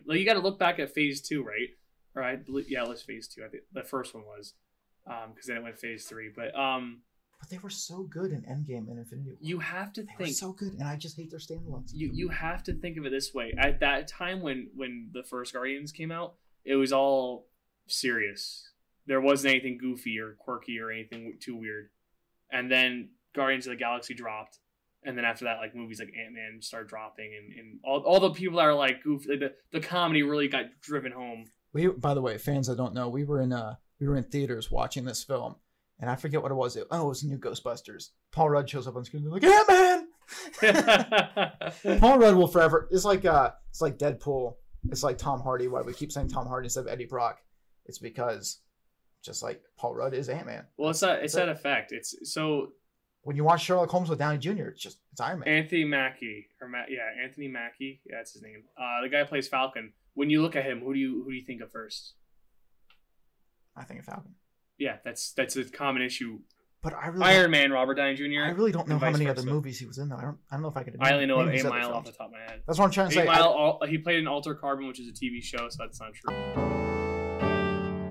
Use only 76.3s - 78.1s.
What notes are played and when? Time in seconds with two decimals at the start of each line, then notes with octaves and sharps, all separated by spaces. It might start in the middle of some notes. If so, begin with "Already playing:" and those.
Already playing: C#2 G3 B3 B4
76.56 E2 C#3 E3 G3 A4
77.40 F#2 D3 A3 D4 G4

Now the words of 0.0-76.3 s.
Like you got to look back at Phase Two, right? Or I believe, yeah, it was Phase Two. I think the first one was, because then it went Phase Three. But um, But they were so good in Endgame and Infinity War. you have to They were think. so good, and I just hate their standalones. you you have to think of it this way. At that time when when the first Guardians came out, it was all serious. There wasn't anything goofy or quirky or anything too weird. And then Guardians of the Galaxy dropped, and then after that, like movies like Ant Man started dropping, and, and all, all the people that are like goofy, the the comedy really got driven home. We, by the way, fans that don't know, we were in uh we were in theaters watching this film, and I forget what it was. It, oh, it was new Ghostbusters. Paul Rudd shows up on screen, they're like, "Yeah, man!" Paul Rudd will forever. It's like uh, it's like Deadpool. It's like Tom Hardy. Why we keep saying Tom Hardy instead of Eddie Brock? It's because just like Paul Rudd is Ant Man. well, it's that it's that effect. It's so When you watch Sherlock Holmes with Downey Jr., it's just it's Iron Man. Anthony Mackie or Ma- yeah, Anthony Mackie. Yeah, that's his name. Uh, the guy who plays Falcon. When you look at him, who do you who do you think of first? I think of Falcon, Yeah, that's that's a common issue. but I really Iron Man, Robert Downey Jr. I really don't know how many versa. other movies he was in though. I don't I don't know if I could. I only know of Eight Mile off the top of my head. That's what I'm trying to Eight say. Mile. All, he played in Altered Carbon, which is a TV show, so that's not true.